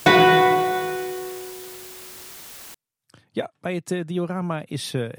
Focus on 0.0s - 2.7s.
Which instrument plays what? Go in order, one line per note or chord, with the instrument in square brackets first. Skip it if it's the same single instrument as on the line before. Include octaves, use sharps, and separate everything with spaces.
[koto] F#4 B4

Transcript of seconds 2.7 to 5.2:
Ja, bij het diorama is